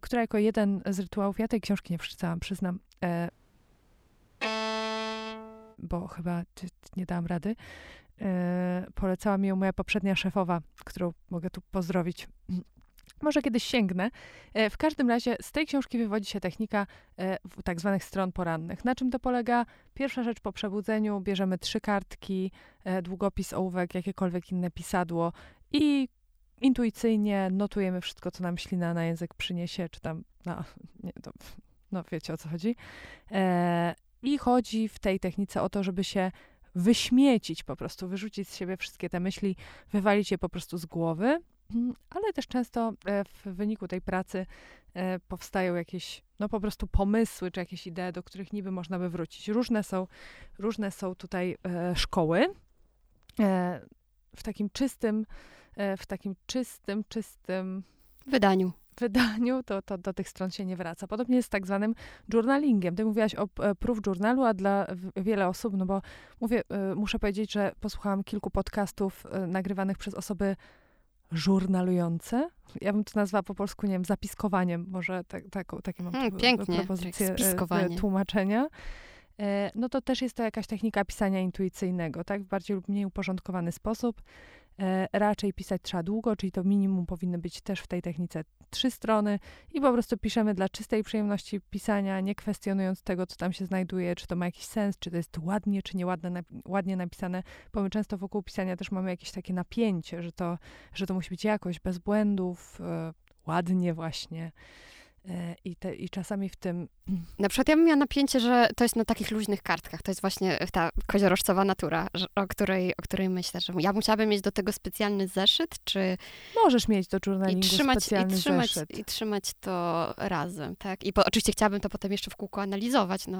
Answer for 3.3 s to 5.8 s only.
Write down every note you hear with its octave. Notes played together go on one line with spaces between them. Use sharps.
A3